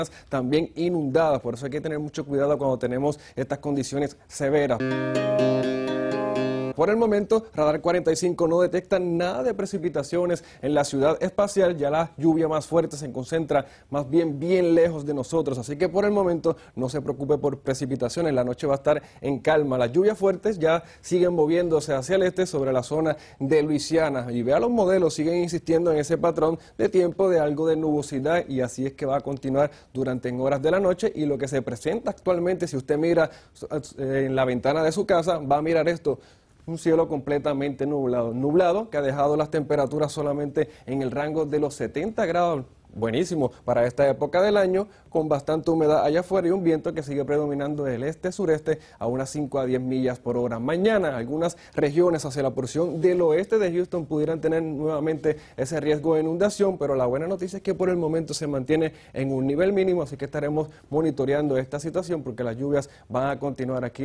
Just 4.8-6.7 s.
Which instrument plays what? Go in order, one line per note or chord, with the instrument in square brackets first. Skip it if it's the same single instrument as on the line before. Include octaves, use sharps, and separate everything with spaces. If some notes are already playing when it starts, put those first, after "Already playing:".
Already playing: [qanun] C3
D#4
G#3 D#5
C3
C3
D#4
G#3
C3